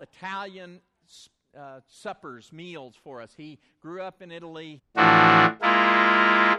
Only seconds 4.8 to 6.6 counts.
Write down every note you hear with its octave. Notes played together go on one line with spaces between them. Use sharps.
A2 E3 F3 D4 F#4
G#3 A#3 E4 F4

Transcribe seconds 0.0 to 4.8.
Italian uh, suppers, meals for us. He grew up in Italy.